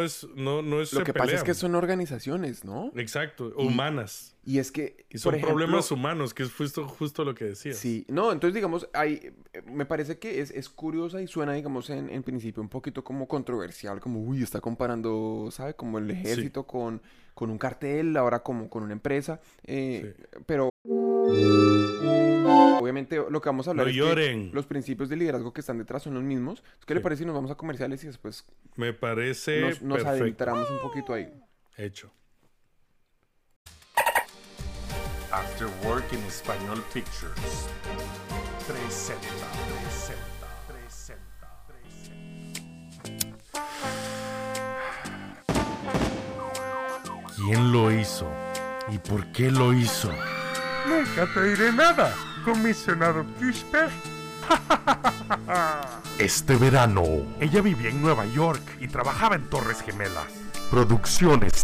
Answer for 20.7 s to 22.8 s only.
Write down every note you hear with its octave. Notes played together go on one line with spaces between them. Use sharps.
A#3 G4
G#2 D6 E6 A6
D3 E4 E5
C#4 C5 F#5 A5